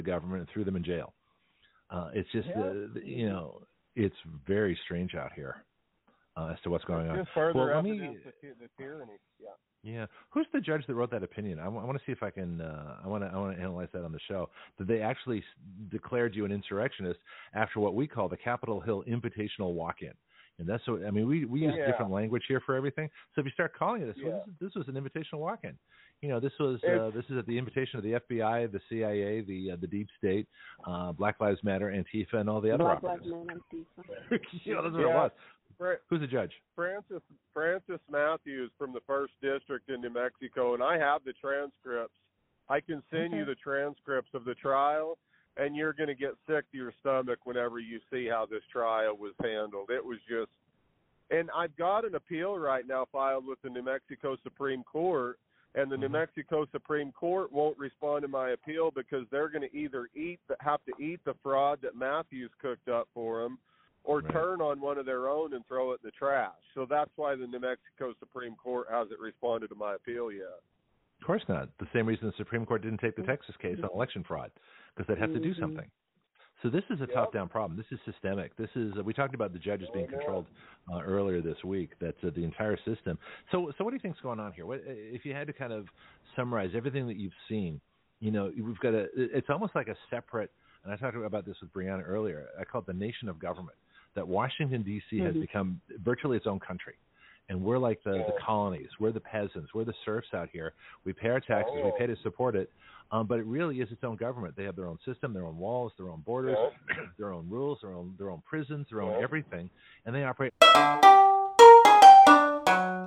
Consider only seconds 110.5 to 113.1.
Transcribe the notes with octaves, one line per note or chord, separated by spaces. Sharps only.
E5
D3
G4
A#4
G#4
G5
D4
F#3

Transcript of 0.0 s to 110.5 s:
government and threw them in jail. Uh, it's just, Yeah. uh, the- you know, it's very strange out here uh, as to what's going on. Just further well, let me evidence of ty- the tyranny. Yeah. Yeah, who's the judge that wrote that opinion? I, w- I want to see if I can. Uh, I want to. I want to analyze that on the show. That they actually s- declared you an insurrectionist after what we call the Capitol Hill Invitational Walk-in, and that's what I mean. We we use Yeah. different language here for everything. So if you start calling it this, well, this, is, this was an invitational walk-in. You know, this was uh, this is at the invitation of the FBI, the CIA, the uh, the Deep State, uh, Black Lives Matter, Antifa, and all the other Black Lives. Matter, Antifa. you know, that's what it Yeah. was. Fra- Who's the judge? Francis Francis Matthews from the first district in New Mexico, and I have the transcripts. I can send you the transcripts of the trial, and you're going to get sick to your stomach whenever you see how this trial was handled. It was just, and I've got an appeal right now filed with the New Mexico Supreme Court, and the New Mhm. Mexico Supreme Court won't respond to my appeal because they're going to either eat, have to eat the fraud that Matthews cooked up for them, or Right. turn on one of their own and throw it in the trash. So that's why the New Mexico Supreme Court hasn't responded to my appeal yet. Of course not. The same reason the Supreme Court didn't take the Texas case on election fraud, because they'd have to do Mhm. something. So this is a Yep. top-down problem. This is systemic. This is uh, we talked about the judges being Oh, controlled uh, earlier this week. That's uh, the entire system. So so what do you think's going on here? What if you had to kind of summarize everything that you've seen? You know, we've got a. It's almost like a separate. And I talked about this with Brianna earlier. I call it the nation of government. That Washington D.C. has Mhm. become virtually its own country and we're like the, the colonies. We're the peasants. We're the serfs out here. We pay our taxes. We Oh. pay to support it. Um, but it really is its own government. They have their own system, their own walls, their own borders, their own rules, their own their own prisons, their own everything, and they operate